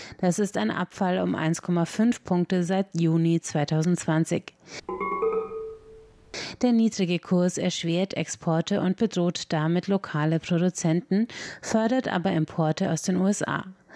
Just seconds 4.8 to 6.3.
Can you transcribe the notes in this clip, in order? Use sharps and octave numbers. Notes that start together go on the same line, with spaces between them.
F#4
G4
G4
A4
A4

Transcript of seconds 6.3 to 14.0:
Der niedrige Kurs erschwert Exporte und bedroht damit lokale Produzenten, fördert aber Importe aus den USA.